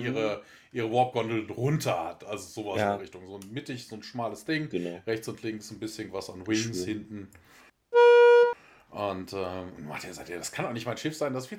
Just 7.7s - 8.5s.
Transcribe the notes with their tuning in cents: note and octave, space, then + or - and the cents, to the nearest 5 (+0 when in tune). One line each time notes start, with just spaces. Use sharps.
A#4 +45